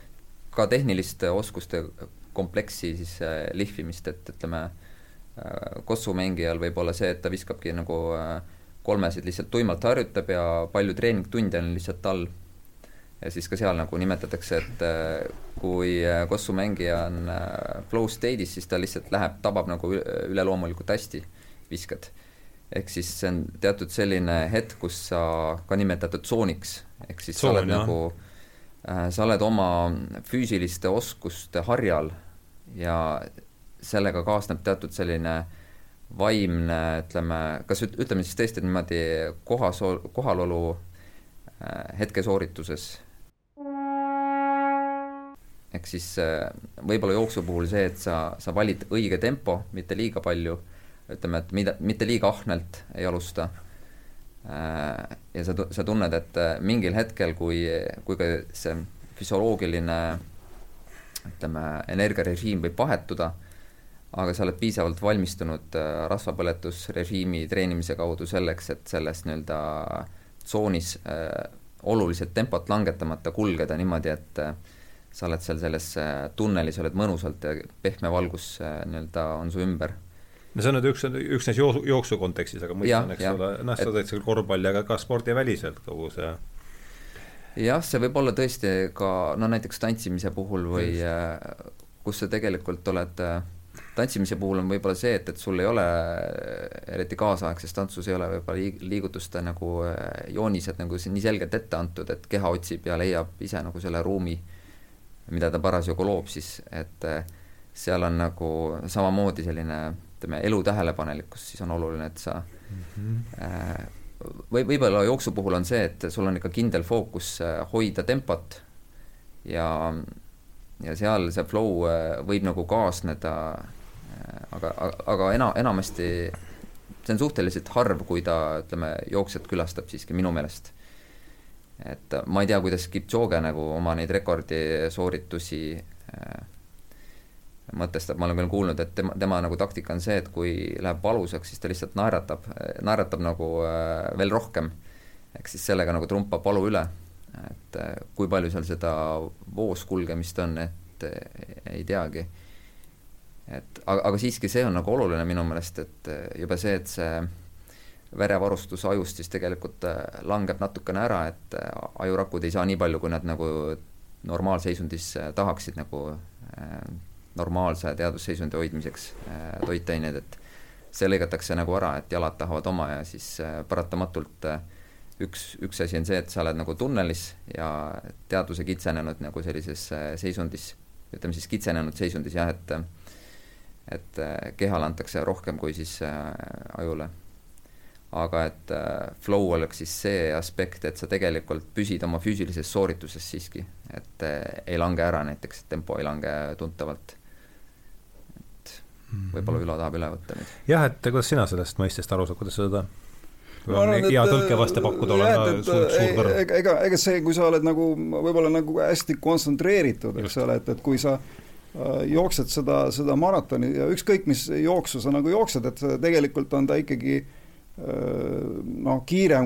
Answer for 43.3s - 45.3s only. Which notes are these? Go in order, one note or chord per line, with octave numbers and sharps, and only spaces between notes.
C#4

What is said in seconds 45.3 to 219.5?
ehk siis äh, võib-olla jooksu puhul see, et sa, sa valid õige tempo, mitte liiga palju, ütleme, et mida, mitte liiga ahnelt ei alusta. Äh, ja sa, sa tunned, et äh, mingil hetkel, kui, kui ka see füsioloogiline ütleme, energiarežiim võib vahetuda, aga sa oled piisavalt valmistunud rasvapõletusrežiimi treenimise kaudu selleks, et selles nii-öelda tsoonis oluliselt tempot langetamata kulgeda niimoodi, et sa oled seal selles äh, tunnelis, oled mõnusalt ja pehme valgus äh, nii-öelda on su ümber. no see on nüüd üks, üksnes jooksu, jooksu kontekstis, aga mõtlen, eks ole, noh, sa teed seal korvpalli, aga ka spordiväliselt kogu see jah, see võib olla tõesti ka no näiteks tantsimise puhul või äh, kus sa tegelikult oled tantsimise puhul on võib-olla see, et, et sul ei ole, eriti kaasaegses tantsus ei ole võib-olla liigutuste nagu joonised nagu nii selgelt ette antud, et keha otsib ja leiab ise nagu selle ruumi äh, mida ta parasjagu loob, siis et seal on nagu samamoodi selline ütleme, elu tähelepanelikkus, siis on oluline, et sa mm -hmm. Või võib-olla jooksu puhul on see, et sul on ikka kindel fookus eh, hoida tempot ja, ja seal see flow võib nagu kaasneda, aga, aga ena, enamasti see on suhteliselt harv, kui ta, ütleme, jooksjat külastab siiski minu meelest. Et ma ei tea, kuidas Kipchoge nagu oma neid rekordisooritusi äh, mõtestab, ma olen küll kuulnud, et tema, tema nagu taktika on see, et kui läheb valusaks, siis ta lihtsalt naeratab, naeratab nagu äh, veel rohkem. ehk siis sellega nagu trumpab valu üle. et äh, kui palju seal seda voos kulgemist on, et ei teagi. et aga, aga siiski see on nagu oluline minu meelest, et juba see, et see verevarustus ajust siis tegelikult äh, langeb natukene ära, et äh, ajurakud ei saa nii palju, kui nad nagu normaalseisundis äh, tahaksid nagu normaalse teadusseisundi hoidmiseks toitaineid, et see lõigatakse nagu ära, et jalad tahavad oma ja siis paratamatult üks, üks asi on see, et sa oled nagu tunnelis ja teadvuse kitsenenud nagu sellises seisundis, ütleme siis kitsenenud seisundis jah, et et kehale antakse rohkem kui siis ajule aga et äh, flow oleks siis see aspekt, et sa tegelikult püsid oma füüsilises soorituses siiski, et äh, ei lange ära näiteks, tempo ei lange tuntavalt. Et mhm. võib-olla Ülo tahab üle võtta nüüd. jah, et kuidas sina sellest mõistest aru saad, kuidas sa seda hea tõlkevaste pakkuda olen suur, suur kõrv. ega, ega, ega see, kui sa oled nagu võib-olla nagu hästi kontsentreeritud, eks ole, et, et kui sa äh, jooksed seda, seda maratoni ja ükskõik, mis jooksu sa nagu jooksed, et tegelikult on ta ikkagi äh, noh, kiirem,